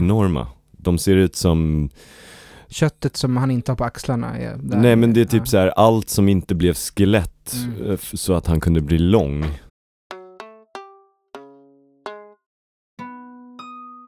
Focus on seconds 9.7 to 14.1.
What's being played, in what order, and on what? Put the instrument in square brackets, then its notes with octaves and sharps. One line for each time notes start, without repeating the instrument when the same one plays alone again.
[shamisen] F#3
A3
G4
C#3
G#3
[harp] B3
D#6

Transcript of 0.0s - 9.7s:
enorma De ser ut som, Köttet som han inte har på axlarna är där. nej men det är typ Ja. så här allt som inte blev skelett Mm. eh, så att han kunde bli lång